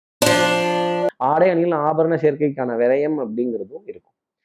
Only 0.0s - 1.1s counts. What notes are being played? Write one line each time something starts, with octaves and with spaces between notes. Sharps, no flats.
F3 D4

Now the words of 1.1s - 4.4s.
ஆடை அணியில் ஆபரண சேர்க்கைக்கான விரயம் அப்படிங்கிறதும் இருக்கும்.